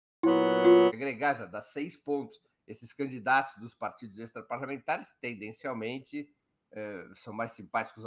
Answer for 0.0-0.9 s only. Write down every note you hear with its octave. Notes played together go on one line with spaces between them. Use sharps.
A#2 F#3 B3 E4
F4